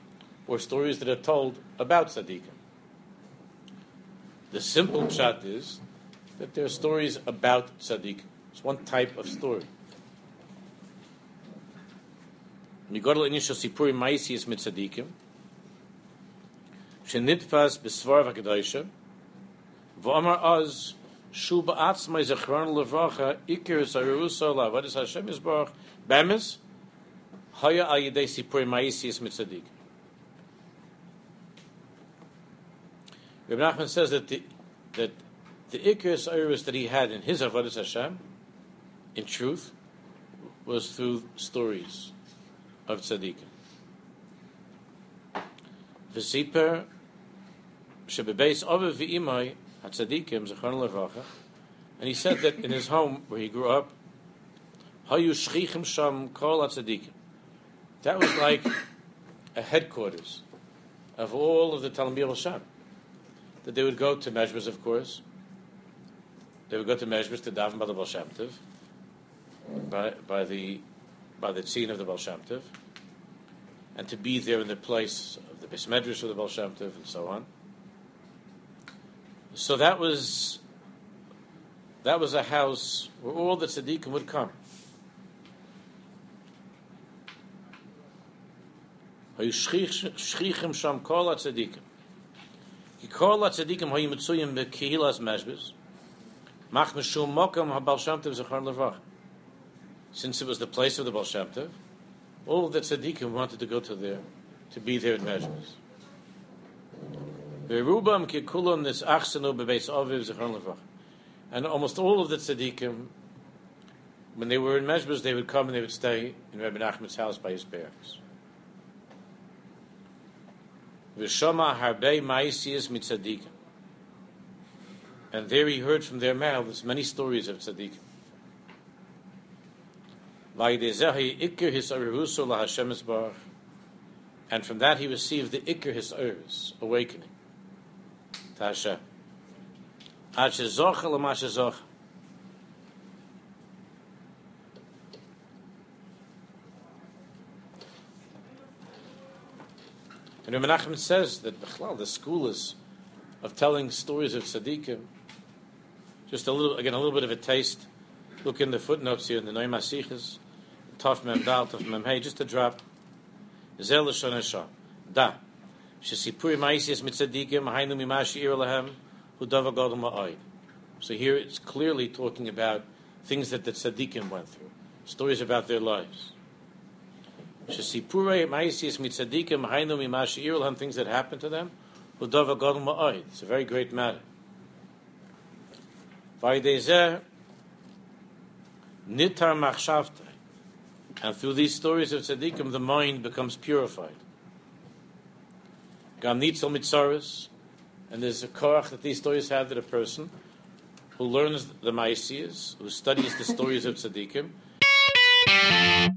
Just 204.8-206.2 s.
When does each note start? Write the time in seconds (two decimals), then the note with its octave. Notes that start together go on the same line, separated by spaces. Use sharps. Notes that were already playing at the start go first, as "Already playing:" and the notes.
204.82 C#5
205.16 B4
205.47 G3
205.70 F3 A4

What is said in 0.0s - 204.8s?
or stories that are told about tzaddikim. The simple pshat is that there are stories about tzaddikim. It's one type of story. Migodel initial sipuri maisi is mitzadikim. Shenitfas besvar v'kedosha. V'amar az shu ba'atzmai zechron levracha ikir zaruso la'avodas Hashem yisbarach bemis haya al yidei sipuri maisi is mitzadikim. Rabbi Nachman says that the that the ikir iris that he had in his avodas Hashem, in truth, was through stories of tzaddikim. V'siper shebebeis v'imai hatzaddikim zechron levracha, and he said that in his home where he grew up, hayu shchichim sham kol hatzaddikim. That was like a headquarters of all of the Talmud Shem. That they would go to Mezhbas, of course. They would go to Mezhbas to daven by the Baal Shem Tov, by, by the by the scene of the Baal Shem Tov, and to be there in the place of the Bismedrish of the Baal Shem Tov, and so on. So that was that was a house where all the tzaddikim would come. Shchichim tzaddikim. Ki kol tzaddikim hayu mitzuyim bekehilas meshbes. Mach mokam zechar since it was the place of the Baal Shem Tov, all the tzaddikim wanted to go to there, to be there in Mezhbas. And almost all of the tzaddikim, when they were in Mezhbas, they would come and they would stay in Rabbi Nachman's house by his mitzaddikim. And there he heard from their mouths many stories of tzaddikim. And from that he received the Iker his Eres, awakening. To Hashem. Ad shezocha l'ma shezocha. And Menachem says that Bechlal, the school is of telling stories of tzaddikim. Just a little, again, a little bit of a taste. Look in the footnotes here in the Noam Asichas. Tov Mem Dal, Tov Mem Hey, just a drop. Zel Da. Shesipuri Ma'isias Mitzadikim, Hainu Mimashi Ir Lahem, Hudava Godom Ma'oid. So here it's clearly talking about things that the tzaddikim went through, stories about their lives. Shesipure Ma'isias Mitzadikim, Hainu Mimashi irlahem, things that happened to them, Udova Gadol Ma'oid. It's a very great matter. Vaydezeh Nitar Machshavtai. And through these stories of tzaddikim, the mind becomes purified. Gam Nitzel Mitzaris, and there's a korach that these stories have that a person who learns the Maisias, who studies the stories of tzaddikim,